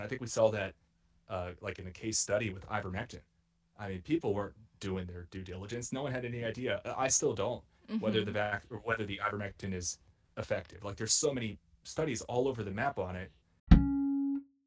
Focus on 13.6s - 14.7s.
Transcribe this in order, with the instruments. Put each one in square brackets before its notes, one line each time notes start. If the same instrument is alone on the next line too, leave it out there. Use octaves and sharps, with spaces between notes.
[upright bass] C#4